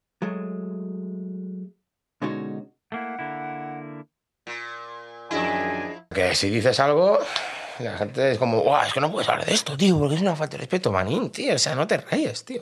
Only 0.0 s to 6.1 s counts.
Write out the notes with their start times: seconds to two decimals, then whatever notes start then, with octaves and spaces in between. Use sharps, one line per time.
0.22 F#3 G#3 A3
2.22 B2 D3 G#3 C#4 D#4 F#4
2.92 A3 A#3 E4 F#5
3.19 D3 A#3 E4
4.47 A#2
5.31 F#2 D#3 F3 D4 E4 G#4 D#5 G#5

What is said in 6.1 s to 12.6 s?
Que si dices algo, la gente es como, guau, es que no puedes hablar de esto, tío, porque es una falta de respeto, manín, tío, o sea, no te reyes, tío.